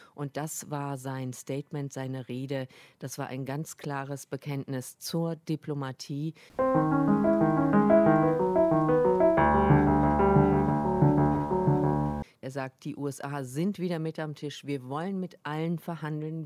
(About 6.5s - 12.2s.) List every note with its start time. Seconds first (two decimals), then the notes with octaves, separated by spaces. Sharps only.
6.59 C4
6.75 D#3
6.91 C#4
7.08 G#3
7.24 E4
7.41 D#3
7.57 C#4
7.73 G#3
7.90 E4
8.06 D#3
8.22 B3
8.39 F#3
8.56 E4
8.71 D#3
8.88 B3
9.04 F#3
9.20 E4
9.37 D2
9.54 G3
9.70 D3
9.87 D2
10.03 D2
10.19 G3
10.36 D3
10.52 D2
10.68 D2
10.85 F#3
11.02 D3
11.17 D2
11.34 D2
11.51 F#3
11.67 D3
11.83 D2